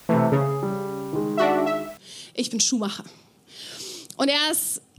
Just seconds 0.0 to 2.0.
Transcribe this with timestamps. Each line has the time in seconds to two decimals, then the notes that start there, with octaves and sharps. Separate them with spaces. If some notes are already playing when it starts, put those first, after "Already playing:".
0.09 C3 E3 A3
0.32 C#3 G#4
0.63 G3
1.13 D#3 G#3
1.38 D4 F#4 E5
1.66 E5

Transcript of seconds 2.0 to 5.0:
Ich bin Schuhmacher. Und er ist